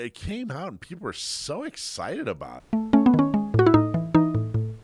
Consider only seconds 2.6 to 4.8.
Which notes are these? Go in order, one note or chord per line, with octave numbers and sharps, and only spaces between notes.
A3
A3 C#4
B3
D#3
C#4
G#3
A2 F#4
E4
A2 D#4
E3
E3 D#4
A2
A2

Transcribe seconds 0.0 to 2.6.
it came out and people were so excited about